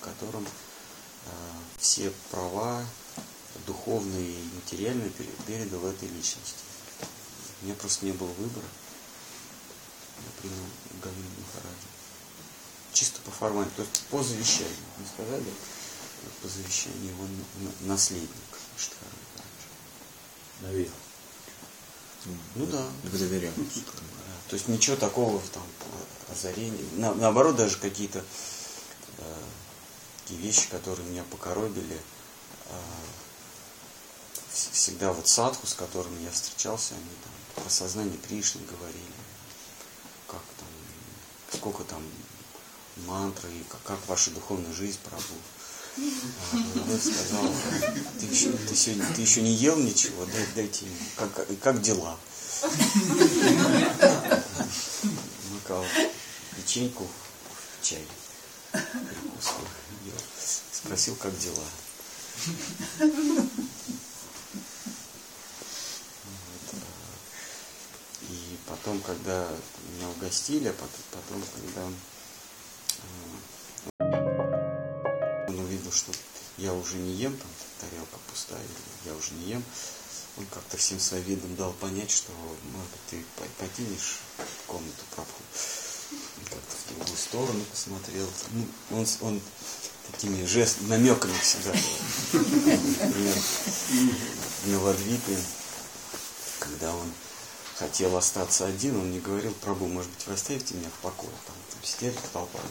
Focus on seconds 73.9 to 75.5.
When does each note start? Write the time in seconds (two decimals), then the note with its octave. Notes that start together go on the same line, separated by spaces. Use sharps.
74.00 F#1 F#2 D#3 D#5
74.13 C#5
74.26 C5
74.39 C#5
74.53 D#5
75.05 C#5
75.22 D#5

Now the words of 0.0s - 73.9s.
котором все права духовные и материальные пере- передал этой личности. У меня просто не было выбора. Я принял Галину Махараджа. Чисто по формальному, то есть по завещанию. Не сказали, по завещанию он на- наследник Штхара Махараджа. Наверное. Ну да. Вы доверяете. То есть ничего такого там озарения. На- наоборот, даже какие-то э, такие вещи, которые меня покоробили. вс- всегда вот садху, с которыми я встречался, они там про сознание Кришны говорили. Как там, сколько там мантры, и как, как ваша духовная жизнь, Прабу. А Гурудев сказал, ты еще, ты, сегодня, ты еще не ел ничего, дай, дайте ему. Как, как дела? Макал печеньку чай. Спросил, как дела. И потом, когда меня угостили, а потом, когда а,